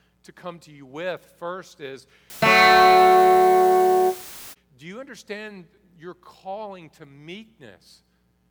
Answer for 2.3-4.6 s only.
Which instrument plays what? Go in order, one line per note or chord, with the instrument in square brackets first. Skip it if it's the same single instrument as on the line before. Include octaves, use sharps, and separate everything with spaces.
[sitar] F#3 A3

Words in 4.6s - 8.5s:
do you understand your calling to meekness,